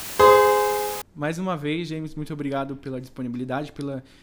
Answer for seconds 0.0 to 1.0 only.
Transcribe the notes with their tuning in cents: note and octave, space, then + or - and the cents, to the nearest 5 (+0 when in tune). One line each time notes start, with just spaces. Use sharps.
G#4 +0 C5 -25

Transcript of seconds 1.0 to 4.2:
Mais uma vez, James, muito obrigado pela disponibilidade, pela